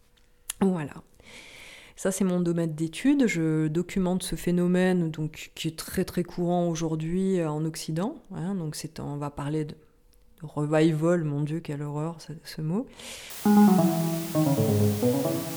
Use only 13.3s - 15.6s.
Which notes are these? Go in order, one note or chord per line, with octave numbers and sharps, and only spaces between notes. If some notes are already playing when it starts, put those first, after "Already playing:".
G#3
G#3
F#3
E3
D#3
C#3
A2
G#2
G#2
B2
C#3
E3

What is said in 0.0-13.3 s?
Voilà. Ça, c'est mon domaine d'étude. Je documente ce phénomène donc, qui est très très courant aujourd'hui euh, en Occident. Hein. donc, on va parler de revival, mon Dieu, quelle horreur ce mot